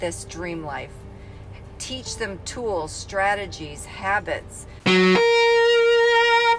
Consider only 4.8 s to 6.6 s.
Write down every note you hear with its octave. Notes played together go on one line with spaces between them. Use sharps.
F#3
A#4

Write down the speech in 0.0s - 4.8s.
this dream life. Teach them tools, strategies, habits,